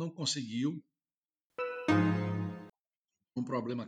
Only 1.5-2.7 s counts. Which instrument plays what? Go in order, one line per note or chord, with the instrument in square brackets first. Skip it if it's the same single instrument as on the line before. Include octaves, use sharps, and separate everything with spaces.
[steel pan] B4 E6
[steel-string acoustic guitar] G#2 F3 [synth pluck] D#4 [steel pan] F4 G#4